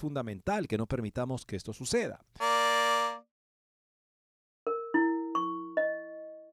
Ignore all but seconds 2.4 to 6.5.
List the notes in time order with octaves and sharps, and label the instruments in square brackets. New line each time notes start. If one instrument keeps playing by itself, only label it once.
[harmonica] A#3 D5
[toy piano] A#4
E4
C#6
D#5